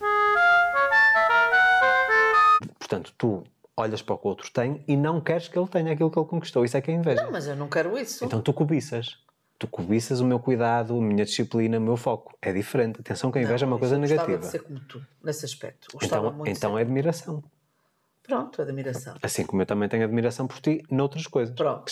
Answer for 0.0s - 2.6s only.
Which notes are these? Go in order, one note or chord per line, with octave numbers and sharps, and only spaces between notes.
G#4
F5
C#5
A5
E5
A#4
F#5
C5
A4
D#6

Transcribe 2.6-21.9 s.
portanto, tu olhas para o que o outro tem e não queres que ele tenha aquilo que ele conquistou. Isso é que é inveja. Não, mas eu não quero isso. Então tu cobiças. Tu cobiças o meu cuidado, a minha disciplina, o meu foco. É diferente. Atenção que a inveja é uma Não, coisa eu Gostava negativa. de ser como tu, nesse aspecto. Gostava Então, então é admiração. Pronto, admiração. Assim como eu também tenho admiração por ti noutras coisas. Pronto.